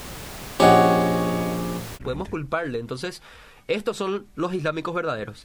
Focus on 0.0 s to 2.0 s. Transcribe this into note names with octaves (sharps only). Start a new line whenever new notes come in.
A#1 C#4 G4 C#5 D#5 F#5